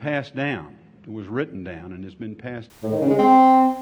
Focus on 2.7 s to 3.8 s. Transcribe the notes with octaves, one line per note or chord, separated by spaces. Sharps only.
A2
D#3
C#3
G#3
C4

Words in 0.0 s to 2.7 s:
passed down. It was written down and has been passed